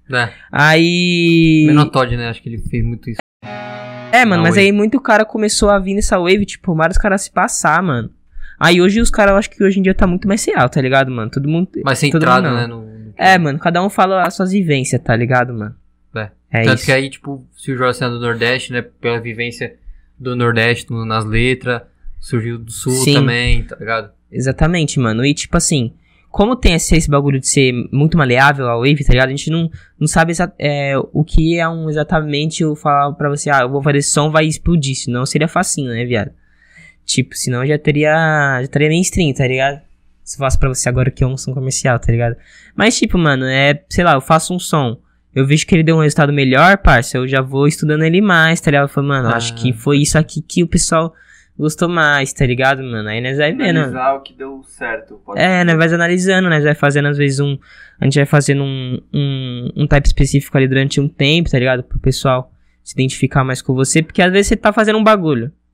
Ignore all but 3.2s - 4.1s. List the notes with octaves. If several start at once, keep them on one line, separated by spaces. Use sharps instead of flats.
B2 G#3 F#5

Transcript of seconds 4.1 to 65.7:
É, mano, mas Wave. aí muito cara começou a vir nessa wave, tipo, vários caras se passar, mano. Aí hoje os caras, eu acho que hoje em dia tá muito mais real, tá ligado, mano? Todo mundo. Mais centrado, mundo né? No, É, mano, cada um fala as suas vivências, tá ligado, mano? É. É Tanto isso. que aí, tipo, surgiu a cena do Nordeste, né? Pela vivência do Nordeste no- nas letras. Surgiu do Sul Sim. também, tá ligado? Exatamente, mano. E tipo assim, como tem esse, esse bagulho de ser muito maleável a wave, tá ligado? A gente não, não sabe exa- é, o que é um exatamente eu falar pra você, ah, eu vou fazer som, vai explodir. Senão seria facinho, né, viado? Tipo, senão já teria. Já estaria mainstream, tá ligado? Se eu faço pra você agora que é um som comercial, tá ligado? Mas, tipo, mano, é, sei lá, eu faço um som. Eu vejo que ele deu um resultado melhor, parça. Eu já vou estudando ele mais, tá ligado? Eu falo, mano, Ah. acho que foi isso aqui que o pessoal gostou mais, tá ligado, mano? Aí nós vai vendo. Analisar o que deu certo. É, ser. né? Vai analisando, né? Vai fazendo às vezes um. A gente vai fazendo um, um, um type específico ali durante um tempo, tá ligado? Pro pessoal se identificar mais com você. Porque às vezes você tá fazendo um bagulho.